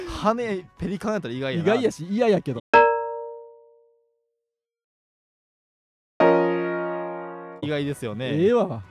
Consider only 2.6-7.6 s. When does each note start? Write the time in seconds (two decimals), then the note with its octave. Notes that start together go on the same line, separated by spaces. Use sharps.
2.74 A#4 D5 A#5
6.20 F3 C#4 A#4 D#5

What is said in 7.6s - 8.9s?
意外ですよね。ええわ。